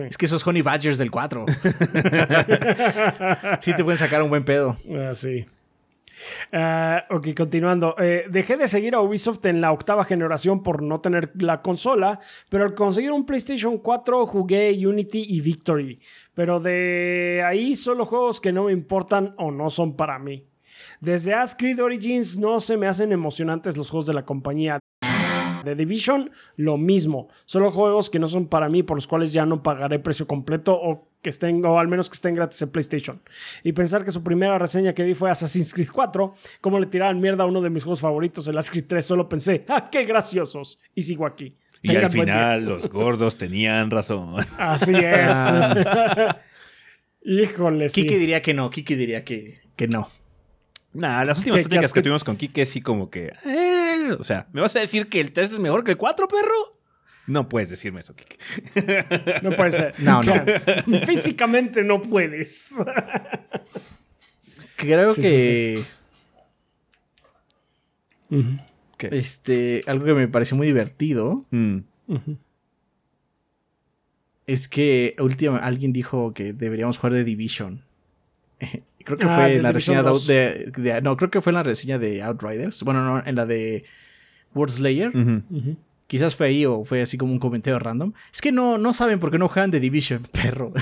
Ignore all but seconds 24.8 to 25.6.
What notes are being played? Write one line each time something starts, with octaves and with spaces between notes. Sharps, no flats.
B2
F2
G#2
F2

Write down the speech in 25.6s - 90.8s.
The Division, lo mismo. Solo juegos que no son para mí, por los cuales ya no pagaré precio completo o que estén, o al menos que estén gratis en PlayStation. Y pensar que su primera reseña que vi fue Assassin's Creed 4, como le tiraban mierda a uno de mis juegos favoritos, el Assassin's Creed 3, solo pensé, ¡ah, qué graciosos! Y sigo aquí. Y Tengan al final los gordos tenían razón. Así es. Híjole, sí. Kike diría que no, Kike diría que, que no. Nah, las últimas ¿Qué- qué pláticas que tuvimos con Kike sí como que... eh, o sea, ¿me vas a decir que el 3 es mejor que el 4, perro? No puedes decirme eso, Kike. No puede ser. No, no. Físicamente no puedes. Creo Sí, que este algo que me pareció muy divertido Mm. es que última alguien dijo que deberíamos jugar de Division. Creo que Ah, fue de en la reseña de, 2. de- de- No, creo que fue en la reseña de Outriders. Bueno, no, en la de World Slayer. Quizás fue ahí o fue así como un comentario random. Es que no, no saben por qué no juegan The Division, perro.